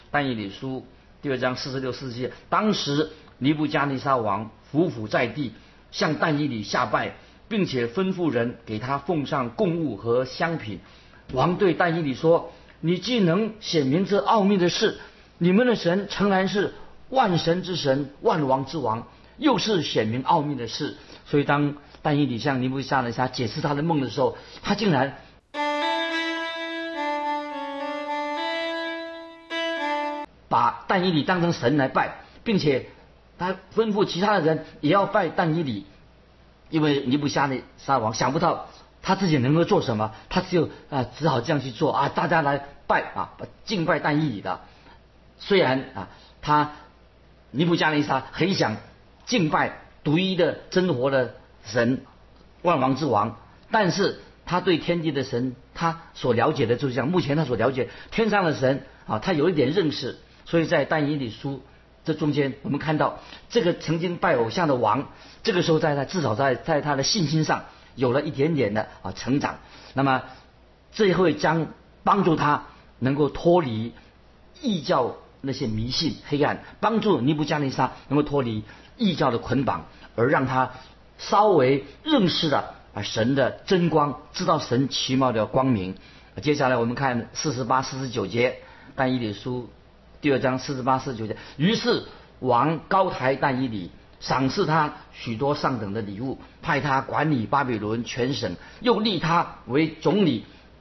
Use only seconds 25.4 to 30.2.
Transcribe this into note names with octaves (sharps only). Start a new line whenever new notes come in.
D4
E4
E4
E4
D4
D4
C#4
D4
D4
E4
E4
D4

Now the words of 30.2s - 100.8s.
把但以理当成神来拜，并且他吩咐其他的人也要拜但以理，因为尼布下尼撒王想不到他自己能够做什么，他只有啊只好这样去做啊，大家来拜啊，敬拜但以理的。虽然啊他尼布加尼撒很想敬拜。独一的真活的神，万王之王，但是他对天地的神，他所了解的，就像目前他所了解天上的神啊，他有一点认识，所以在但以理书这中间，我们看到这个曾经拜偶像的王，这个时候在他至少在在他的信心上有了一点点的啊成长，那么这会将帮助他能够脱离异教那些迷信黑暗，帮助尼布加尼撒能够脱离。异教的捆绑，而让他稍微认识了啊神的真光，知道神奇妙的光明。接下来我们看四十八、四十九节，但以理书第二章四十八、四十九节。于是王高抬但以理，赏赐他许多上等的礼物，派他管理巴比伦全省，又立他为总理，